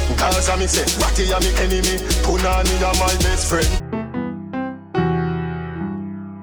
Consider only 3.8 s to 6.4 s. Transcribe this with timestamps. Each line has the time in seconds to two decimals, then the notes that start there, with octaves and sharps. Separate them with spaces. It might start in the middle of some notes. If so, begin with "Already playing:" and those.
Already playing: E2 C3 E3
3.93 A3
4.14 G2 E3 B3
4.53 C4
4.94 E2 C3 E3 F#4
5.75 E3
5.81 G2